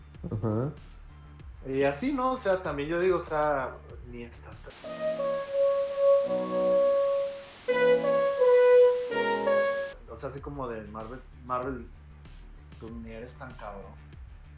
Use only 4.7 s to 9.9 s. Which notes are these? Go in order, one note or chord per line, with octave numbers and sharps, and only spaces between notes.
E3 A#3 C#4 D#5
C#5
C#5
C#5
B2 F#3 B3 D#4 C#5
E3 A#3 C#4 B4
C#5
B4
B2 G#3 C#4 A#4
C#5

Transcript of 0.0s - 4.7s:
Ajá. Y así, ¿no? O sea, también yo digo, o sea, ni está,